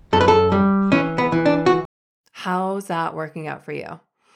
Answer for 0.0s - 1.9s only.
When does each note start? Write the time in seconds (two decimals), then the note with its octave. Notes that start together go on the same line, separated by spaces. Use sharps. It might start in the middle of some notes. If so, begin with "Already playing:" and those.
0.13 F#2 A4
0.21 B4
0.28 A4
0.52 G3
0.92 E3 C#4
1.18 B3
1.32 E3
1.46 D4
1.66 F#4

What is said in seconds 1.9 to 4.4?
How's that working out for you?